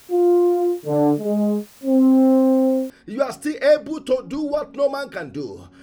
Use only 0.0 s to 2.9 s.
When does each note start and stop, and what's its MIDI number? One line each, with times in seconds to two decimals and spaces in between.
0.11 0.73 65
0.86 1.11 50
1.19 1.59 56
1.84 2.86 60